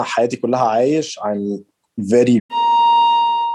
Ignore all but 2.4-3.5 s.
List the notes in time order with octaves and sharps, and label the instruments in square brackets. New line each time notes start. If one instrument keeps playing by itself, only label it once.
[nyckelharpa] A#5